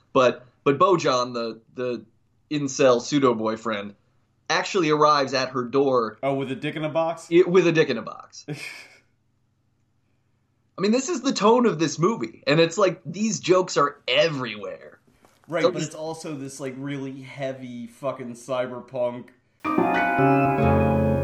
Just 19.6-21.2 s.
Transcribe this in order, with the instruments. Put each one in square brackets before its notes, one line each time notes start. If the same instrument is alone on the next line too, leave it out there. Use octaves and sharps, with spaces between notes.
[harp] C4 D#4 [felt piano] D6 D#6 D7
[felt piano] F#3 [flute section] E4 F4 G#5 [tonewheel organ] A5
[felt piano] F#6 B6 C#7
[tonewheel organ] C#3 C#4 E6 [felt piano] G4
[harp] F2 G#4 C#5 [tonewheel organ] C#3 A3